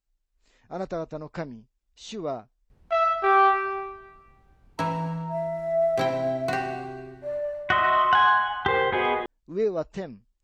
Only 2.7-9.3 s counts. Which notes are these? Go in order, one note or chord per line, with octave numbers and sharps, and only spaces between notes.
E5
G4
E3 E4 A#5
E5
C3 E4 G5
F#4 G4
D5
F#4 D#5 E5 C6
F#5 G#5
G4 A#4 C5
B3 F#4 G#4 D#5